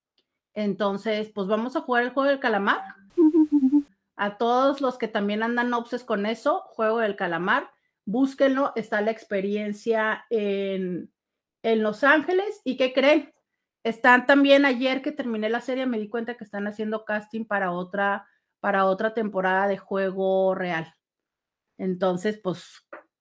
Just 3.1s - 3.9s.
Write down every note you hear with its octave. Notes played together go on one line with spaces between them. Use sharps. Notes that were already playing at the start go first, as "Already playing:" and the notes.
F4
D#4
F4
D#4
D4
C4
D4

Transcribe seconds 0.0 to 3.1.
Entonces, pues vamos a jugar el juego del calamar.